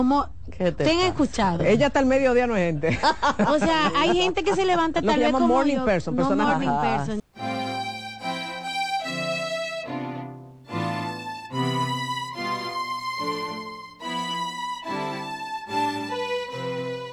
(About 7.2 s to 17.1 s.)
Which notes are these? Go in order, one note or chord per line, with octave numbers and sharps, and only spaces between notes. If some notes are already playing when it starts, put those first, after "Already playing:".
A2 G3 C4 F4 G5
F3 C4 E4 G5
G5
D3 F3 C4 E5
C3 E3 B3 D4 F4
A2 E3 B3 D4 F4 A5
C3 E3 B3 B5
B2 G3 B3 F4 C6
A2 F3 A3 D4
F3 B3 E4 B5
D3 G3 C4 E4 A5
A2 G3 D4 A5
B4
C3 F3 C4 B4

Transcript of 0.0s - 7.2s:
Mo Tenga escuchado. Ella está al mediodía no es gente. o sea, hay gente que se levanta tal vez como morning person, no morning person.